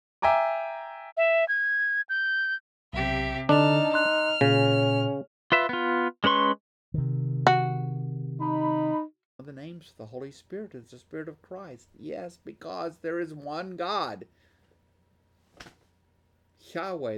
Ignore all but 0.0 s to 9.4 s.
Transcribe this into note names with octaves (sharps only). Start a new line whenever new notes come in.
E5 G5 G#5 A#5 D6
E5
G#6
G6
B1 C3 G4 E5
D3 D4 D#4 A5 F6
C6 F6 F#6
A#2 C#3 C#4
F4 B4 E5
B3 F4
G#3 C#4 B4 C6 C#6
C3 D#3
F#4
D#4 B5